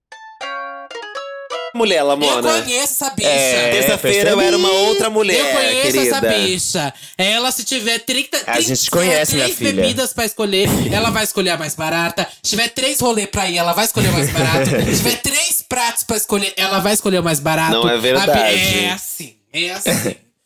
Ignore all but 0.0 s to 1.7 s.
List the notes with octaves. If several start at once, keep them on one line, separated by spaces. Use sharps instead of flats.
A5
C#4 F5 G5
A#4 F5
G#4
C#5 E6
B4 D5 E5 F5